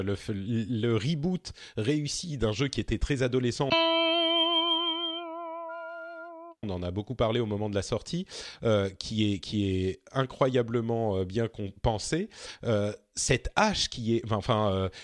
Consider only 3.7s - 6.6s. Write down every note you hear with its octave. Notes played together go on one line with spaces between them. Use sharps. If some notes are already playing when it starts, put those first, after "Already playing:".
E4 G7
F6